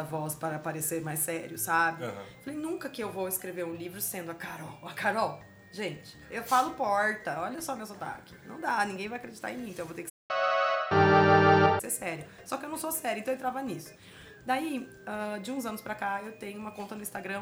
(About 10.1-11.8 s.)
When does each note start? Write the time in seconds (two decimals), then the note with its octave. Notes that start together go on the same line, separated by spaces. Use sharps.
10.30 C#5 D#5 E5 F#5
10.91 G2 D#3 G4 A4 D5 F6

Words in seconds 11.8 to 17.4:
ser séria. Só que eu não sou séria, então eu entrava nisso. Daí, ah, de uns anos pra cá, eu tenho uma conta no Instagram